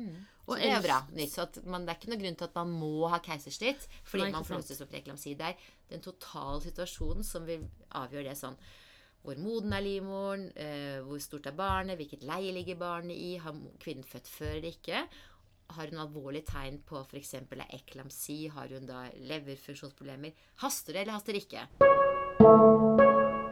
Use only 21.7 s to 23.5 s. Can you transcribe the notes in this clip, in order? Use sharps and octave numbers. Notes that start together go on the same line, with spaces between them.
C#5
A3
C#5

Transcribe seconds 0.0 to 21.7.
Så det er jo bra. nytt, Så at man, det er ikke noen grunn til at man må ha keisersnitt fordi man får lov til å med preeklamsi. Det er den totale situasjonen som vil avgjøre det sånn. Hvor moden er livmoren, eh, hvor stort er barnet, hvilket leie ligger barnet i, har kvinnen født før eller ikke. Har hun alvorlige tegn på f.eks. eklamsi, har hun da leverfunksjonsproblemer Haster det, eller haster det ikke?